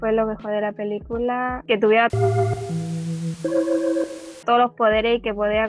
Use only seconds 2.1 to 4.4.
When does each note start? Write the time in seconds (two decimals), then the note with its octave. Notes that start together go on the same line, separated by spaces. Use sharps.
2.13 A2 G4 F5
2.69 E3
3.44 E4 C5 C#5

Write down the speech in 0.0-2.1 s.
fue lo mejor de la película. Que tuviera